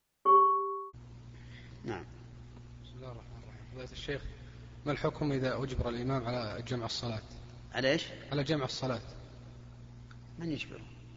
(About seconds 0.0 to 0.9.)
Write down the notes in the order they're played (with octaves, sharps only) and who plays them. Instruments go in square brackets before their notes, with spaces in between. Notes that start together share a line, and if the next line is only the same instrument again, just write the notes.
[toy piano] G4 C#6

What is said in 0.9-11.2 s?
نعم. بسم الله الرحمن الرحيم. فضيلة الشيخ ما الحكم إذا أجبر الإمام على جمع الصلاة؟ على إيش؟ على جمع الصلاة. من يجبره؟